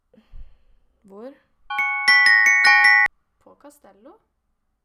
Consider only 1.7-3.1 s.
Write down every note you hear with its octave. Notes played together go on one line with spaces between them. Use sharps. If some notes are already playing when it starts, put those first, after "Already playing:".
Already playing: G#5 C#6 F#6
C#7
G#5 C#6 F#6 B6
A#6
C#7
G#5 C#6 F#6 A#6
B6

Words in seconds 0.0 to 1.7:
Hvor?